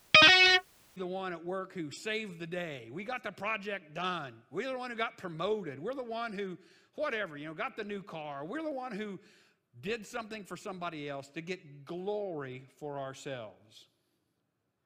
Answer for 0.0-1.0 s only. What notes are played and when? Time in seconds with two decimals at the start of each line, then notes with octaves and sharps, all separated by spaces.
0.15 D#5
0.22 D#4
0.29 F#4